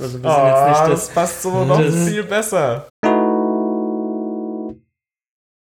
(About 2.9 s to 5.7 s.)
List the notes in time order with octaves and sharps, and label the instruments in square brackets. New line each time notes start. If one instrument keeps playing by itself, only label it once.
[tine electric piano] A3 D#4 E4 F#4 B4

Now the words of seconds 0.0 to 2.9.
Also wir sind Oh, jetzt nicht das passt so noch das- viel besser.